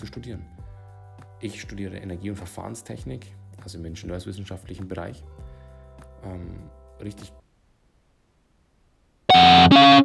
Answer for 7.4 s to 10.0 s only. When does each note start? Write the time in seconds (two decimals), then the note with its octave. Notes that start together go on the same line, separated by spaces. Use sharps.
9.30 F2 F#5
9.72 C#4 F5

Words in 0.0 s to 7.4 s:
zu studieren. Ich studiere Energie- und Verfahrenstechnik, also im ingenieurswissenschaftlichen Bereich. Ähm, richtig